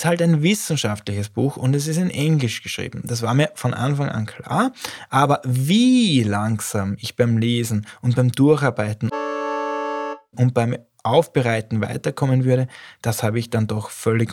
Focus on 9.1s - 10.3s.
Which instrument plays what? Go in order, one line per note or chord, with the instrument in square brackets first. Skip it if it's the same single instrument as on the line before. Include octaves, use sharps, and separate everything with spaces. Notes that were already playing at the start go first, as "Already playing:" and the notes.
[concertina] D4 A4 C#5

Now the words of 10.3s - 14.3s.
und beim Aufbereiten weiterkommen würde, das habe ich dann doch völlig